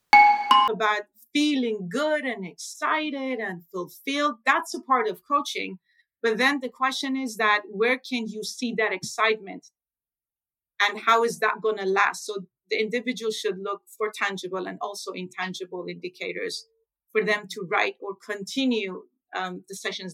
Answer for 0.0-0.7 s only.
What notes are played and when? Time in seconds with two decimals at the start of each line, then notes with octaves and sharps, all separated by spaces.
0.13 G#5
0.51 C6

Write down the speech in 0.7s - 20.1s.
about feeling good and excited and fulfilled. That's a part of coaching. But then the question is that where can you see that excitement? And how is that going to last? So the individual should look for tangible and also intangible indicators for them to write or continue um, the sessions